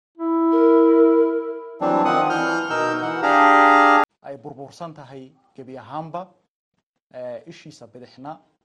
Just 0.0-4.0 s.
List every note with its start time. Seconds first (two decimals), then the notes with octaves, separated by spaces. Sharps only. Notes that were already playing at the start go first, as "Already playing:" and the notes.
0.18 E4
0.52 A#4
1.81 E3 F#3 G3 C4 D4
2.05 D#3 F3 C4 F#5 D#6
2.30 E3 F6 G6
2.70 B2 D#4 A#4 E6 G6
3.03 E3 F#5
3.23 D4 G4 G#4 F5 A#5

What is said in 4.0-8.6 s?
ay burbursan tahay gebi ahaanba ishiisa bidixna